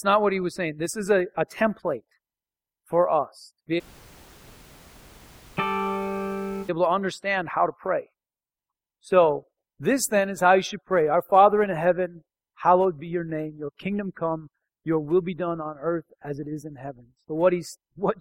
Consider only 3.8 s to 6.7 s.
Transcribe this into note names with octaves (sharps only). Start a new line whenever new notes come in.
G3 A4 D5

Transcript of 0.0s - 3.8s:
not what he was saying. This is a, a template for us to be